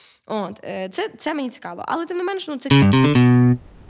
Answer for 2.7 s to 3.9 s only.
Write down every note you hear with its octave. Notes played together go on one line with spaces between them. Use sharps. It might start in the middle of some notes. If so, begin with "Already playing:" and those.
C#3
G2
C3
D3
B2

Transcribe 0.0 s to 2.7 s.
От, е, Це це мені цікаво. Але тим не менш, ну, це